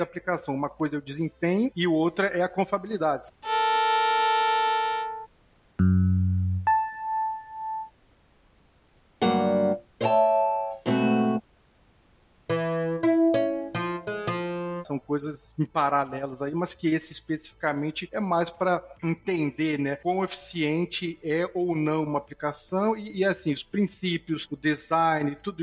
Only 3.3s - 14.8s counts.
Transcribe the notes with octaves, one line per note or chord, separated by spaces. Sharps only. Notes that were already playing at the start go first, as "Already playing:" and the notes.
A4 A#4
F#2
A5
D2 G2 F#3 G3 A#3 F#5
C5 C#5 E5 F5 G5 A5
G#2 B2 A3 C4 F#4
E3
E4
C#4
F3
G#3
F3